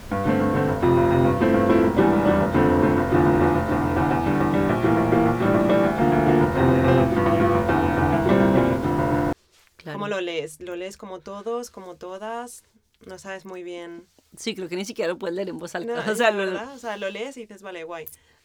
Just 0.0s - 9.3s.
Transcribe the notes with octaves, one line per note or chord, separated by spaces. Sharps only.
G2
D3 A3 C4
G2
D3 A3 C4
F1
F2 C3 F3
F1
F2 C3 F3
G2
F3 A3 C4 E4
G2
F3 A3 C4 E4
E1
E2 E3 G3 D4
E1
E2 E3 G3 D4
F1
F2 D3 A3 C4
F1
F2 D3 A3 C4
F1
E2 D3 F3
F1
E2 D3 F3
F1
E2 D3
F1
E2 D3
E2
D3 G3
E2
D3 G3
A#1
A2 E3 A#3
A#1
A2 E3 A#3
A#1
A2 E3 G3 D4
A#1
A2 E3 G3 D4
D2
D3 F3 A#3 F4
D2
D3 F3 A#3 F4
F1
E2 C3 F3 C4
F1
E2 C3 F3 C4
A1
G2 F3
A1
G2 F3
F1
E2 D3
F1
E2 D3
C2
A#2 G3 C4
C2
A#2 G3 C4
F1
F2 D3
F1
D3